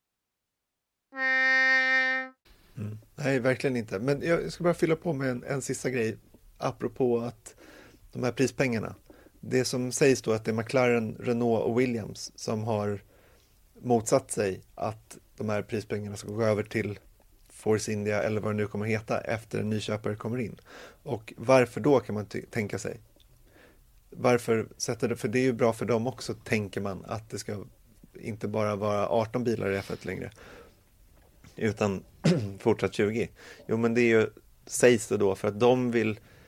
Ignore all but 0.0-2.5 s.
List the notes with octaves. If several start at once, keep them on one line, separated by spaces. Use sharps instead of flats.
C4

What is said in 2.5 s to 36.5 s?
Mm. Nej, verkligen inte. Men jag ska bara fylla på med en, en sista grej apropå att de här prispengarna det som sägs då att det är McLaren, Renault och Williams som har motsatt sig att de här prispengarna ska gå över till Force India eller vad det nu kommer heta efter en ny köpare kommer in. Och varför då kan man tänka sig? Varför sätter det, för det är ju bra för dem också tänker man att det ska inte bara vara 18 bilar i F1 längre utan fortsatt 20. Jo men det är ju, sägs det då för att de vill